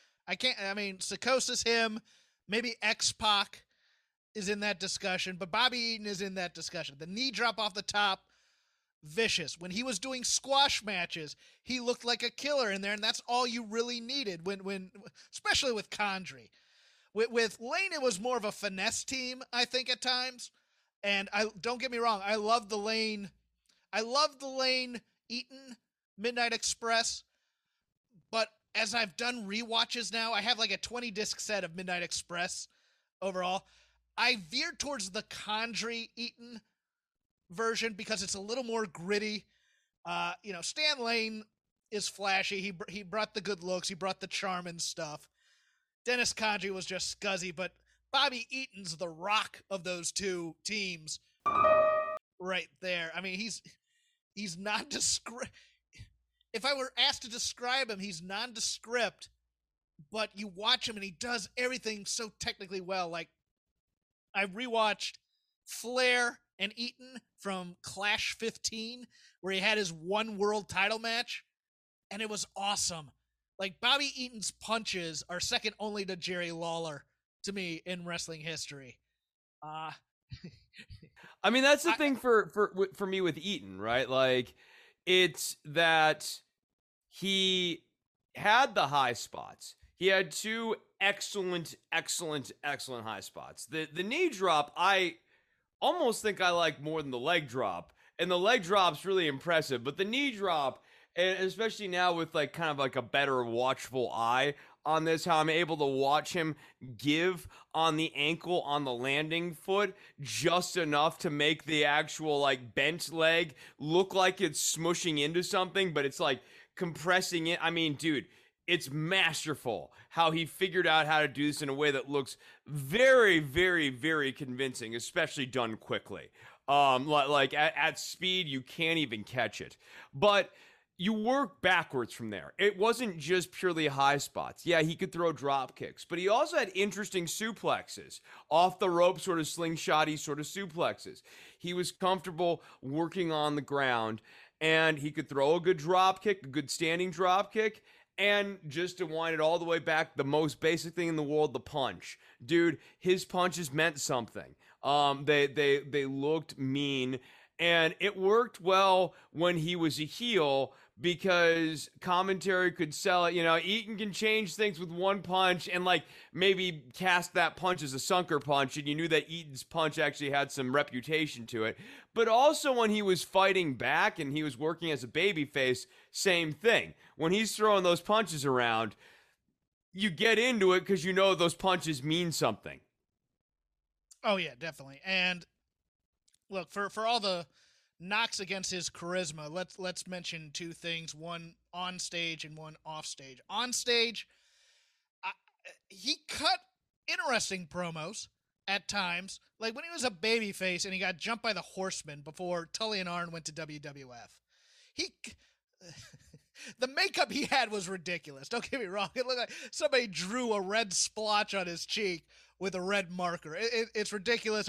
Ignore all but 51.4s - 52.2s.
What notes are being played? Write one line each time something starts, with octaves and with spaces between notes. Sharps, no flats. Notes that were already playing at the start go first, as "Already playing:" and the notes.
D6
D#6
D#5